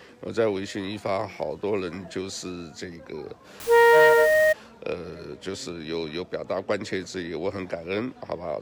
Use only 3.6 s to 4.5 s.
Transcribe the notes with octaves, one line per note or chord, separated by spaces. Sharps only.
A#4
D#5
D#5